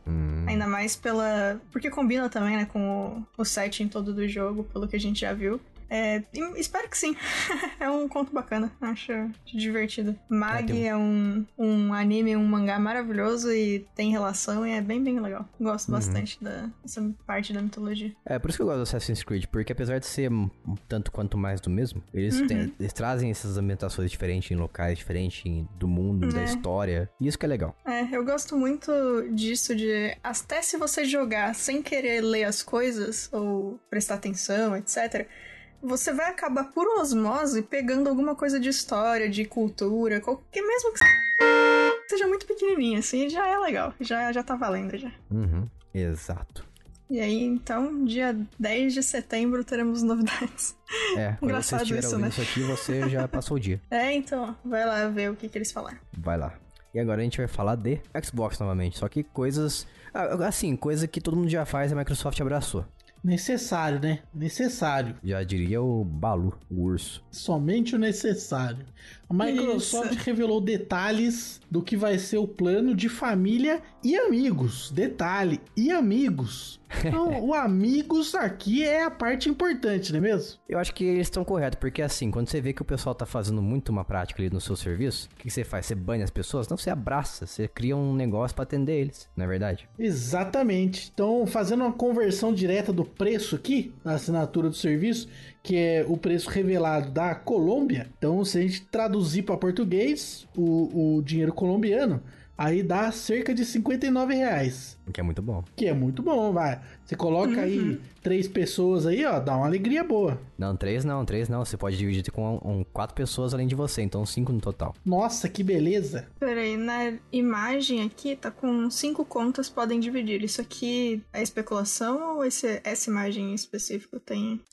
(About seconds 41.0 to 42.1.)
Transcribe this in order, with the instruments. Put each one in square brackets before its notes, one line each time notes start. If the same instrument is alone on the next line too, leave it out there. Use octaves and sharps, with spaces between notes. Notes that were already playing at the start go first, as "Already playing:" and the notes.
[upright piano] A#6 C7
[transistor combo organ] D4 C5 [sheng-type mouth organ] A#4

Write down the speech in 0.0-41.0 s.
Hum, Ainda mais pela. Porque combina também, né, com o, o setting todo do jogo, pelo que a gente já viu. É, espero que sim. é um conto bacana, acho divertido. Mag É, é um, um anime, um mangá maravilhoso e tem relação e é bem, bem legal. Gosto Uhum. bastante da, dessa parte da mitologia. É, por isso que eu gosto do Assassin's Creed, porque apesar de ser um tanto quanto mais do mesmo, eles, Uhum. têm- eles trazem essas ambientações diferentes em locais diferentes em- do mundo, da É. história. E isso que é legal. É, eu gosto muito disso de até se você jogar sem querer ler as coisas ou prestar atenção, etc. Você vai acabar por osmose pegando alguma coisa de história, de cultura, qualquer, mesmo que